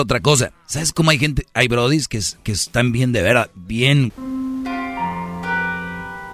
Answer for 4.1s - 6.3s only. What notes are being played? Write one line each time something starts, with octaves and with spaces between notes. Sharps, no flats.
C4
F4 G4
F2 A#5
G4 A#4 B4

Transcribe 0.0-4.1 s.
otra cosa. ¿Sabes cómo hay gente, hay brodis que, que están bien de verdad, bien